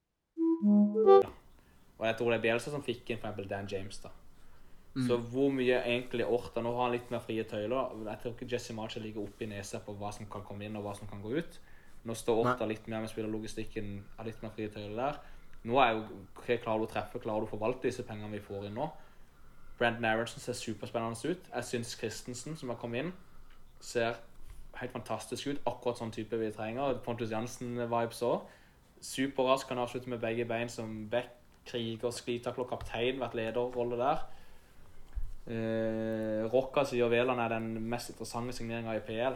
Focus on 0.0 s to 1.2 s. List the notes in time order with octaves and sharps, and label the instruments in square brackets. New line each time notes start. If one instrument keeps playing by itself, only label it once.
[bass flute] E4
G#3
A4
[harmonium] G4 [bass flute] B4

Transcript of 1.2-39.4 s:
da. Og jeg tror det er Bielsa som fikk inn eksempel Dan James, da. Så hvor mye egentlig Orta Nå har han litt mer frie tøyler. Jeg tror ikke Jesse Marcher ligger oppe i nesa på hva som kan komme inn, og hva som kan gå ut. Nå står Orta litt mer med spillerlogistikken, har litt mer frie tøyler der. Nå er jo Klarer du å treffe, klarer du å forvalte disse pengene vi får inn nå? Brandon Aronson ser superspennende ut. Jeg syns Christensen, som har kommet inn, ser helt fantastisk ut. Akkurat sånn type vi trenger. Pontus Jansen-vibes òg. Superrask. Kan avslutte med begge bein som back, kriger, sklitakler, kaptein. Vært lederrolle der. Eh, Rocca sier Veland er den mest interessante signeringa i PL.